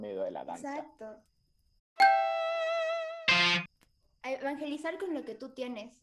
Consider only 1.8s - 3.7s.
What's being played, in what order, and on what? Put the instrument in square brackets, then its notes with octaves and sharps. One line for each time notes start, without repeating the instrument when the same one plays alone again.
[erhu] E5 [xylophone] G5 G6
[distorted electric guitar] F3 C5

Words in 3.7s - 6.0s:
Evangelizar con lo que tú tienes.